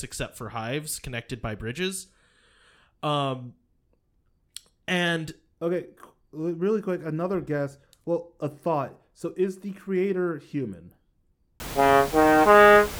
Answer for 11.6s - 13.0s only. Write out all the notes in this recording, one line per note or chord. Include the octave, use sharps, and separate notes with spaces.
C#3
D#3
G#3